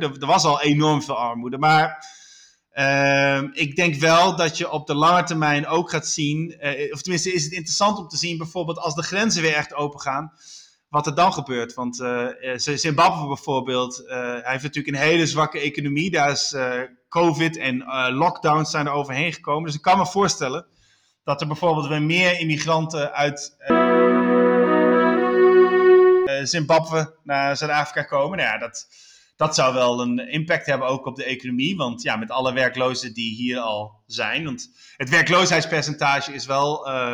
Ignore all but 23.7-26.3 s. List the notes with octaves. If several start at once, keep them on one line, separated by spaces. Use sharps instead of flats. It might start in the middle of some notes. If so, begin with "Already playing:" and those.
Already playing: F#3 B3 E4
D#4
E4
F#4